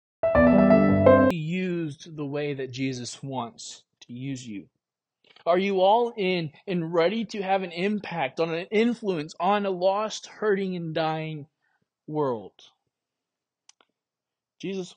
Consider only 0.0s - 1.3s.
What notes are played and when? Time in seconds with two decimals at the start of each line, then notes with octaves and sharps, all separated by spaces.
0.23 E5
0.35 E2 D5
0.47 E5
0.53 G3
0.58 E5
0.70 D3 E5
0.89 G2
1.06 C4 C5